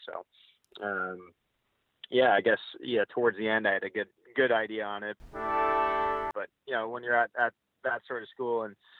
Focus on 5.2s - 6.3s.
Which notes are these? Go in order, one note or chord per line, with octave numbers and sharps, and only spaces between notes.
A3 D4 E4 G4 A4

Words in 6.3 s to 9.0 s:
But you know, when you're at at that sort of school and